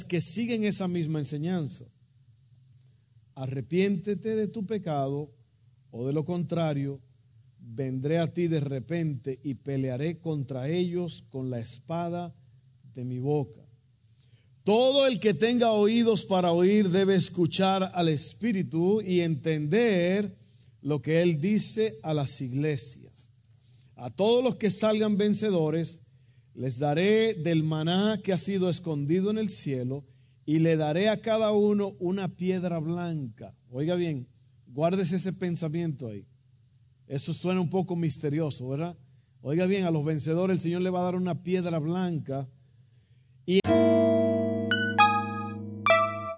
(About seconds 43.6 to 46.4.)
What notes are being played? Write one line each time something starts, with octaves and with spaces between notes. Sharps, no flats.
G#2 A#3 E4
F#6
G#5 D#6
E5 D6